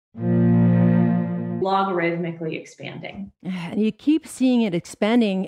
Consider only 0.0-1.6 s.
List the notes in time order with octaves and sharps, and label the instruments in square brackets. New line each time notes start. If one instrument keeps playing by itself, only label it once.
[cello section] A#2 F3